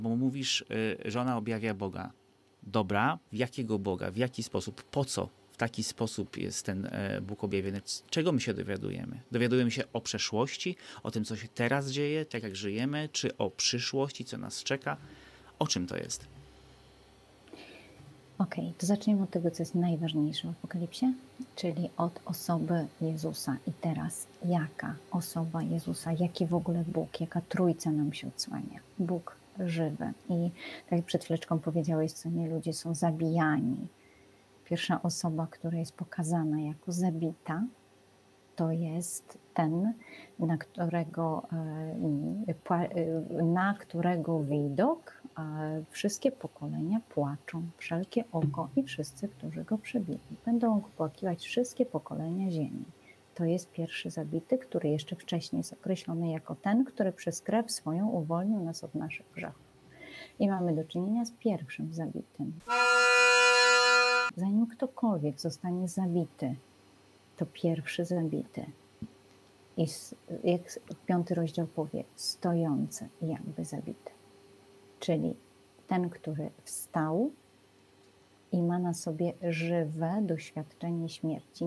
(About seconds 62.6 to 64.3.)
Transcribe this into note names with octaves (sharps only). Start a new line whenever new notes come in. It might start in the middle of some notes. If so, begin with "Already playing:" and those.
B3 B4 F6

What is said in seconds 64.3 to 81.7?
Zanim ktokolwiek zostanie zabity, to pierwszy zabity i jak piąty rozdział powie, stojący jakby zabity. Czyli ten, który wstał i ma na sobie żywe doświadczenie śmierci.